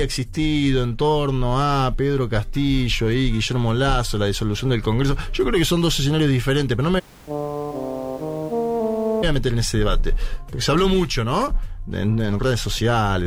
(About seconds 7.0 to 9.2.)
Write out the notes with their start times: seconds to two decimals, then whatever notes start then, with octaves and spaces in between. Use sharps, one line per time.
7.28 D3
7.73 C3
8.19 D#3
8.50 A#3
8.80 A3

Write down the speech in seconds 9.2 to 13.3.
voy a meter en ese debate. Porque se habló mucho, ¿no? En, en redes sociales